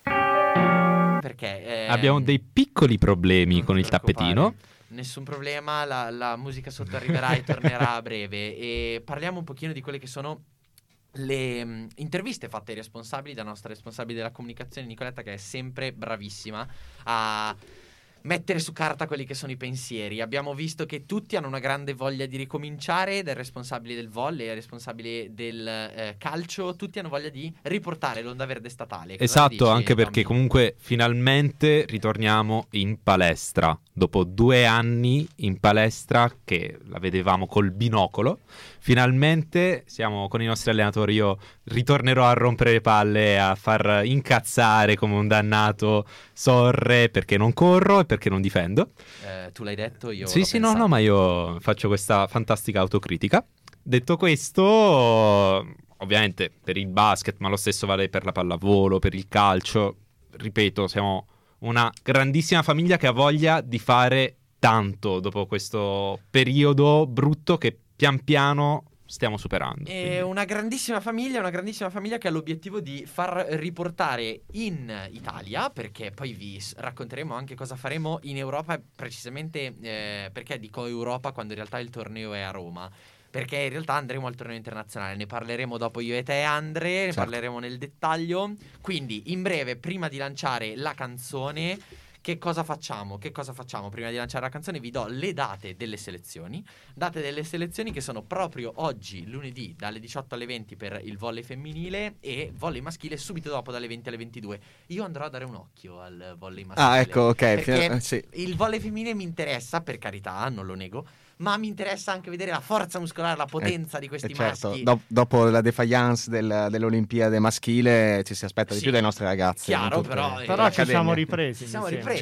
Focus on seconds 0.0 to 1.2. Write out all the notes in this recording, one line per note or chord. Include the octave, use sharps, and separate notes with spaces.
C#4 G4
D5
F3 A#3 C#5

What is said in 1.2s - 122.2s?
perché... ehm, Abbiamo dei piccoli problemi con il tappetino. Nessun problema, la, la musica sotto arriverà e tornerà a breve. E parliamo un pochino di quelle che sono le mh, interviste fatte ai responsabili, dalla nostra responsabile della comunicazione Nicoletta, che è sempre bravissima a mettere su carta quelli che sono i pensieri. Abbiamo visto che tutti hanno una grande voglia di ricominciare, dal responsabile del volley al responsabile del eh, calcio, tutti hanno voglia di riportare l'onda verde statale. Cosa Esatto, dici, anche perché Tommy? comunque finalmente ritorniamo in palestra. Dopo due anni in palestra che la vedevamo col binocolo, finalmente siamo con i nostri allenatori. Io ritornerò a rompere le palle, a far incazzare come un dannato Sorre perché non corro e perché non difendo. Eh, tu l'hai detto, io sì, sì, no, pensato. no, ma io faccio questa fantastica autocritica. Detto questo, ovviamente per il basket, ma lo stesso vale per la pallavolo, per il calcio. Ripeto, siamo una grandissima famiglia che ha voglia di fare tanto dopo questo periodo brutto che pian piano stiamo superando. È quindi- una grandissima famiglia, una grandissima famiglia che ha l'obiettivo di far riportare in Italia, perché poi vi racconteremo anche cosa faremo in Europa, precisamente eh, perché dico Europa quando in realtà il torneo è a Roma. Perché in realtà andremo al torneo internazionale, ne parleremo dopo io e te Andre, ne Certo. parleremo nel dettaglio. Quindi in breve, prima di lanciare la canzone, che cosa facciamo? Che cosa facciamo? Prima di lanciare la canzone vi do le date delle selezioni. Date delle selezioni che sono proprio oggi, lunedì, dalle 18 alle 20 per il volley femminile e volley maschile subito dopo dalle 20 alle 22. Io andrò a dare un occhio al volley maschile. ah ecco ok Perché sì. il volley femminile mi interessa, per carità, non lo nego, ma mi interessa anche vedere la forza muscolare, la potenza di questi Eh, certo, maschi. dop- dopo la defiance del- dell'Olimpiade maschile ci si aspetta di Sì, più dai nostri ragazzi. chiaro, però, eh, Però ci siamo ripresi. Ci siamo sembra. ripresi.